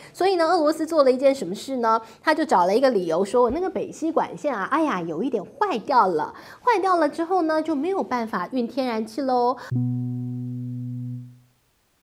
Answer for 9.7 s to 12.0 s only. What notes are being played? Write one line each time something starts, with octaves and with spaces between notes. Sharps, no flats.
B2 B3